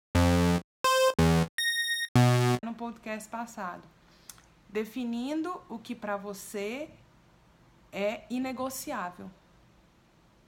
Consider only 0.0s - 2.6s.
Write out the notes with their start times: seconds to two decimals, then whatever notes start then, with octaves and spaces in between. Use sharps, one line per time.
0.15 F2
0.84 C5
1.19 E2
1.58 A#6
2.16 B2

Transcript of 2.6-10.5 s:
no podcast passado. Definindo o que para você é inegociável.